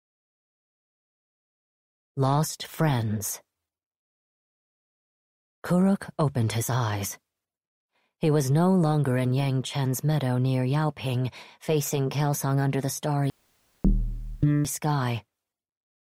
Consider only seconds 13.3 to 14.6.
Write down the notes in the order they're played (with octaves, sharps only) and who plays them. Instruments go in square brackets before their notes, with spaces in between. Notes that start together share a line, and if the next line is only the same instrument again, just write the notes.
[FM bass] D#1
[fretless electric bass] D3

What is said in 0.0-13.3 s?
Lost Friends Kuruk opened his eyes. He was no longer in Yang Chen's meadow near Yaoping, facing Kelsang under the starry